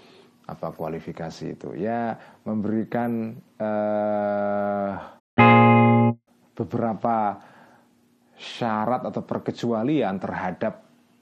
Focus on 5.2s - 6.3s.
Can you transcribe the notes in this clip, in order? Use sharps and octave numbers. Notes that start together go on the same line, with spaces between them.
A#2 G#4 C5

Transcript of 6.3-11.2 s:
beberapa syarat atau perkecualian terhadap